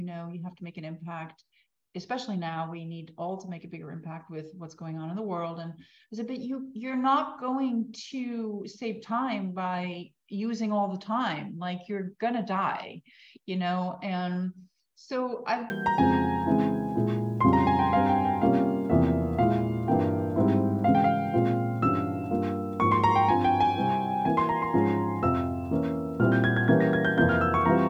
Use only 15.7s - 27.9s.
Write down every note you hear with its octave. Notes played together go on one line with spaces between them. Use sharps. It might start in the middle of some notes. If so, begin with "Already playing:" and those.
Already playing: E3 G3 A#3 E4 G6
A#5
F2 C#3 F3 G#3 C4 G#5
C#3 E3 G#3 C4 E4
A#2 G#3 E4
F2 C#3 G3 C#4 F4 C6
A#5
G#5
G5
G2 G3 C4 F5
G5
G5
C3 G3 A#3 C#4 F4 F5
E2 C3 F3 A#3 E4 E5
A#2 G#3 E4 F5
G2 E3 A#3 F4 G5
G#2 G3 C4 E4
C#3 E3 G#3 E4 F5
G5
F5
A#2 G#3 C4 F4
G2 E3 G3 C#4 F4 E6
G2 G3 A#3 F4
G#2 F3 A#3 C#6
C6
A#5
G5
G2 F3 C4 F4 G#5
G5
G#5
C3 G3 C4 E4
E3 A#3 E4 G#5
C6
A#5
C6
G#2 F3 G#3 C#4
F2 C3 F3 C4 F4 E6
E3 A#3 C#4
A#2 G3 C4 E4 F6
G6
G#6
G#6
E3 G3 A#3 C#4 G#6
A#6
G#6
G6
F2 C3 E3 A#3 F4 G6
F6
E6
C#6
E3 G3 C4 F4 A#5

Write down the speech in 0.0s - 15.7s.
know you have to make an impact especially now we need all to make a bigger impact with what's going on in the world and I said, but you you're not going to save time by using all the time like you're gonna die you know and so I've